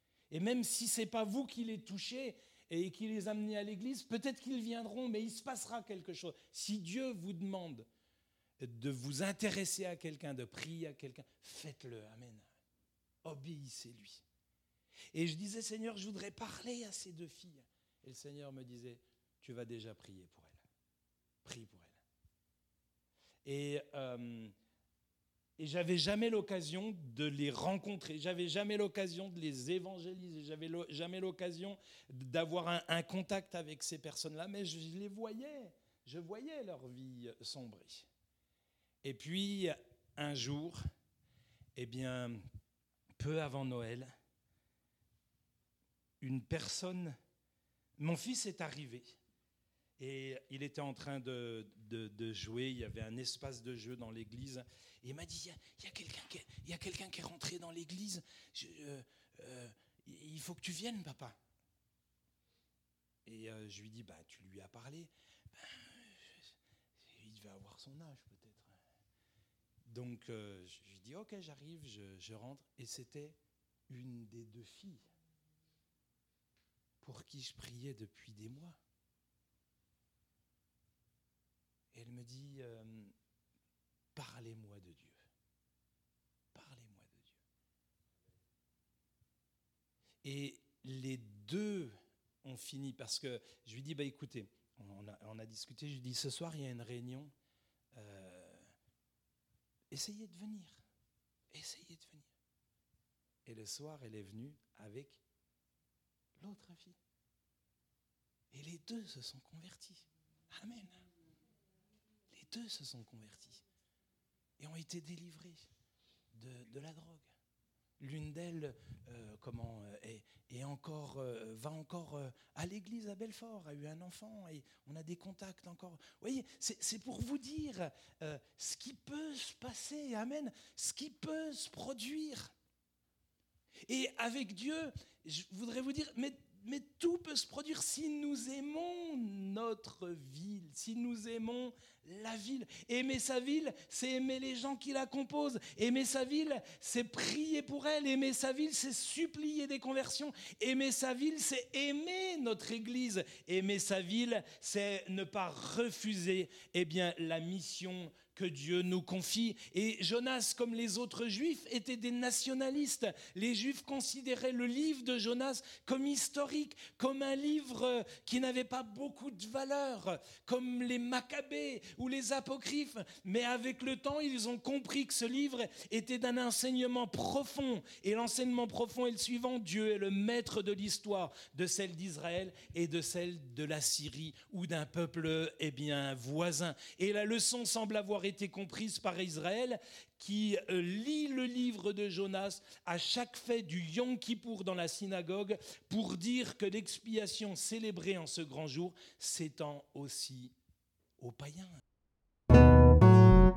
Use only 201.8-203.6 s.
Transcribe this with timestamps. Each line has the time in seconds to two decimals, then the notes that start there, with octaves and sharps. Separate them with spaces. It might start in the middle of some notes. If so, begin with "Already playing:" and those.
202.50 D#2 B2 B3
202.72 D#2
203.01 A2 F#3
203.31 F1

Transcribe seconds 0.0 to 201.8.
Et même si ce n'est pas vous qui les touchez et qui les amenez à l'église, peut-être qu'ils viendront, mais il se passera quelque chose. Si Dieu vous demande de vous intéresser à quelqu'un, de prier à quelqu'un, faites-le. Amen. Obéissez-lui. Et je disais, Seigneur, je voudrais parler à ces deux filles. Et le Seigneur me disait, tu vas déjà prier pour elles. Prie pour elles. Et euh, et j'avais jamais l'occasion de les rencontrer, j'avais jamais l'occasion de les évangéliser, j'avais jamais l'occasion d'avoir un, contact avec ces personnes-là, mais je les voyais, je voyais leur vie sombrer. Et puis un jour, eh bien, peu avant Noël, une personne, mon fils est arrivé. Et il était en train de, jouer, il y avait un espace de jeu dans l'église. Et il m'a dit, il y a, quelqu'un qui, est rentré dans l'église, euh, euh, il faut que tu viennes, papa. Et euh, je lui dis, bah, tu lui as parlé. Ben, il devait avoir son âge peut-être. Donc je lui dis, ok, j'arrive, je rentre. Et c'était une des deux filles pour qui je priais depuis des mois. Elle me dit, euh, parlez-moi de Dieu. Parlez-moi de Dieu. Et les deux ont fini parce que je lui dis, bah écoutez, on a, discuté, je lui dis, ce soir il y a une réunion, euh, essayez de venir, essayez de venir. Et le soir, elle est venue avec l'autre fille. Et les deux se sont convertis. Amen deux se sont convertis et ont été délivrés de, la drogue. L'une d'elles euh, comment, euh, est, encore, euh, va encore à l'église à Belfort, a eu un enfant et on a des contacts encore. Vous voyez, c'est pour vous dire ce qui peut se passer, Amen, ce qui peut se produire. Et avec Dieu, je voudrais vous dire, mais mais tout peut se produire si nous aimons notre ville, si nous aimons la ville. Aimer sa ville, c'est aimer les gens qui la composent. Aimer sa ville, c'est prier pour elle. Aimer sa ville, c'est supplier des conversions. Aimer sa ville, c'est aimer notre Église. Aimer sa ville, c'est ne pas refuser eh bien, la mission que Dieu nous confie. Et Jonas, comme les autres juifs, étaient des nationalistes. Les juifs considéraient le livre de Jonas comme historique, comme un livre qui n'avait pas beaucoup de valeur, comme les Maccabées ou les Apocryphes. Mais avec le temps, ils ont compris que ce livre était d'un enseignement profond. Et l'enseignement profond est le suivant. Dieu est le maître de l'histoire de celle d'Israël et de celle de la Syrie ou d'un peuple eh bien, voisin. Et la leçon semble avoir été comprise par Israël, qui euh, lit le livre de Jonas à chaque fête du Yom Kippour dans la synagogue pour dire que l'expiation célébrée en ce grand jour s'étend aussi aux païens.